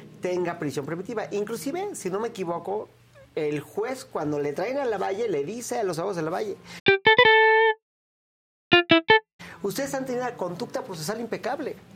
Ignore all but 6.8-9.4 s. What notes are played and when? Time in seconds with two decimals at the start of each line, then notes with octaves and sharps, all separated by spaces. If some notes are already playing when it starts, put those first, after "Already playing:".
6.88 G4
7.07 A4
7.18 B4
7.25 A4
8.73 F4
8.91 E4
9.10 A4